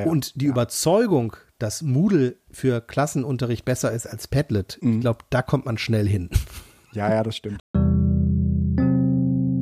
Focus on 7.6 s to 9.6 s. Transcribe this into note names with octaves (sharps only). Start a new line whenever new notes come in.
E2 C3 E3 G3
C3 F#3 C4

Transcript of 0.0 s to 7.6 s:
Und die ja. Überzeugung, dass Moodle für Klassenunterricht besser ist als Padlet, ich mhm. glaube, da kommt man schnell hin. Ja, ja, das stimmt.